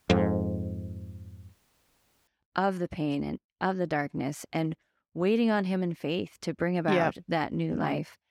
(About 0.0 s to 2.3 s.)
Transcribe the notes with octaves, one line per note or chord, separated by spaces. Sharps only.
F2 G#2